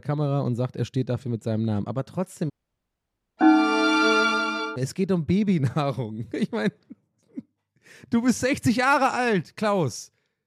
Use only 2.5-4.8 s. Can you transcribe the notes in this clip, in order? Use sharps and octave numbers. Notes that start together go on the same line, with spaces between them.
A3 C#4 D#4 D6 F6